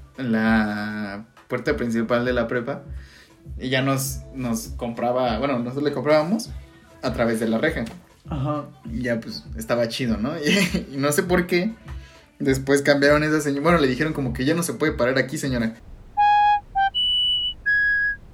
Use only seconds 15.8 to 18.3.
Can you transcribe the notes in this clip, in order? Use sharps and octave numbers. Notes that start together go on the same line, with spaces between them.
G#5
G5
F#7
G#6